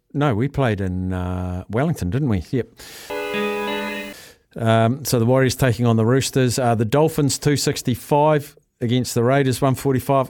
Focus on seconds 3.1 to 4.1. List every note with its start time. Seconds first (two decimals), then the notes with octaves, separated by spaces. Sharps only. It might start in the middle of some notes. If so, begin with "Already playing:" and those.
Already playing: D4 G#4 B4
3.34 G#3
3.67 D4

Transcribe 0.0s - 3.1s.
No, we played in uh, Wellington, didn't we? Yep.